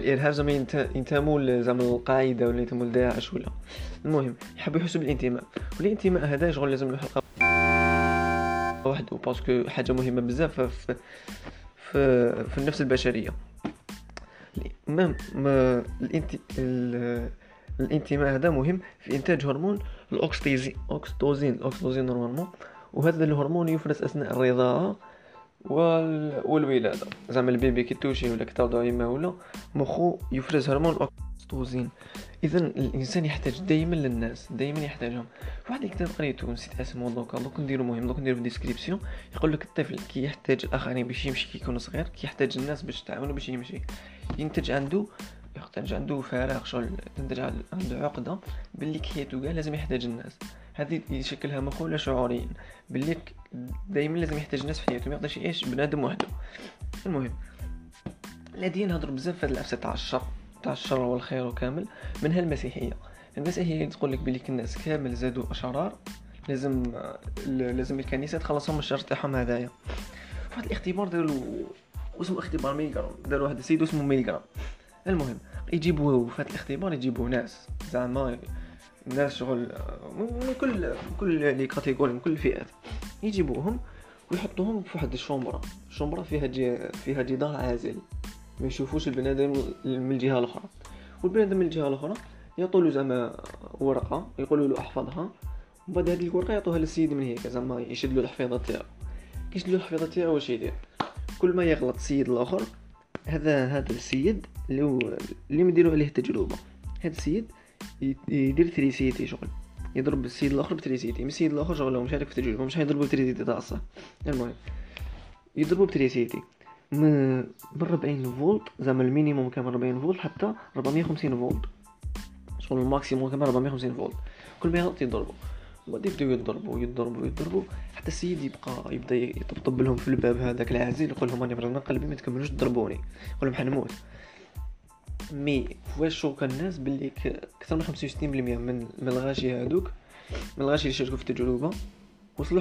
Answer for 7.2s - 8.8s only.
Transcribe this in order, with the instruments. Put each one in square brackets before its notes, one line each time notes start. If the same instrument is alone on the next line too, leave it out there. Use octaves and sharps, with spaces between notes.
[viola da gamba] E2 [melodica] F4 G5 [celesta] D7